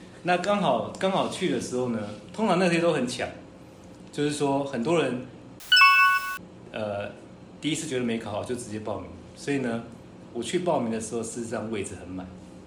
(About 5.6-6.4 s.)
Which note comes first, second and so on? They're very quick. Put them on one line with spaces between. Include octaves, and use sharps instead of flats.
F#6 E7 C#6